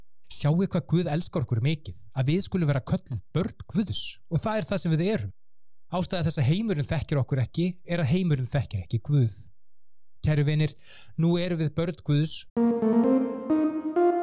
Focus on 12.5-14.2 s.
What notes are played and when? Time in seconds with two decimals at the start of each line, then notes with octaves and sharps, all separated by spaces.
12.57 A#3
12.82 A3
12.93 A#3
13.04 C4
13.50 D#4
13.96 F4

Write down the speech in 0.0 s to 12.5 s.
Sjáu hvað Guð elskar okkur mikið, að við skulum vera kölluð börn Guðus og það er það sem við erum. Ástæða þess að heimurinn þekkir okkur ekki er að heimurinn þekkir ekki Guð. Kæru vinir, nú erum við börn Guðus